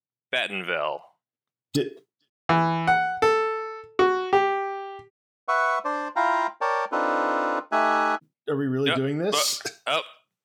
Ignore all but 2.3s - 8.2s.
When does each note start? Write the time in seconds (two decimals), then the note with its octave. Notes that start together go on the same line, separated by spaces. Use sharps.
2.49 E3
2.87 F#5
3.22 A4
3.99 F#4
4.33 G4
5.48 B4 E5 F#5 C#6
5.85 D4 C5 D5
6.16 E4 F4 F5 G5 A#5
6.61 A#4 C#5 D5 G5 A5
6.92 C4 D4 D#4 F4 A4 B4
7.72 A3 D#4 G4 E5 G#5 F#6